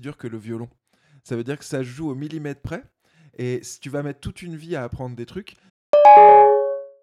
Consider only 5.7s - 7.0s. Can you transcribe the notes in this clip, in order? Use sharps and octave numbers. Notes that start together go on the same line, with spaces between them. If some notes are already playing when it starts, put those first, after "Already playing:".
D5
G#5
G#4
C#5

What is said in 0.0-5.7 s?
dur que le violon. Ça veut dire que ça joue au millimètre près. Et si tu vas mettre toute une vie à apprendre des trucs,